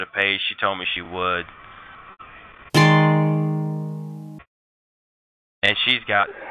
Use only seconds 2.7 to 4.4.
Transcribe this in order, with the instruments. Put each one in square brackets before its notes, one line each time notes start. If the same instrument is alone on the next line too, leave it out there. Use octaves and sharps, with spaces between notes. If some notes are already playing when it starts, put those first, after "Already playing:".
[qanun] D#3 G#3 D5 C6